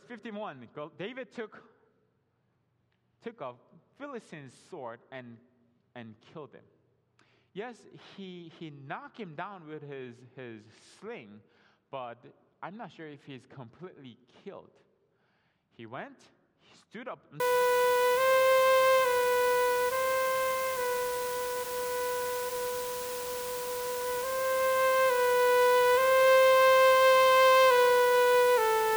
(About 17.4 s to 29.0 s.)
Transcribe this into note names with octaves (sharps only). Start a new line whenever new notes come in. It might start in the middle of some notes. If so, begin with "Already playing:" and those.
Already playing: B4
C5
B4
C5
B4
B4
B4
C5
B4
C5
B4
A4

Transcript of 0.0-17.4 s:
51, David took took a Philistine's sword and, and killed him. Yes, he, he knocked him down with his, his sling, but I'm not sure if he's completely killed. He went, he stood up on